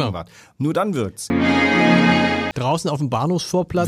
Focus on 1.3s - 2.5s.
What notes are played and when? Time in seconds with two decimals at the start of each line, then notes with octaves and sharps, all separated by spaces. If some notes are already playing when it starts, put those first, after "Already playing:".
Already playing: F2 C#3 F3 A#3
1.42 D#4 G#4